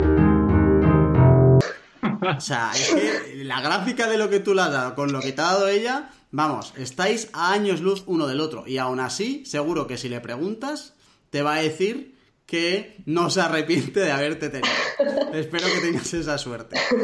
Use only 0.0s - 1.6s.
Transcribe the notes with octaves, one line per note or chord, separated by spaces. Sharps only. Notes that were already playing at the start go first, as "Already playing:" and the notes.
Already playing: D#2
D#3 G#3 C4
D#2
D#3 G#3 C4
F1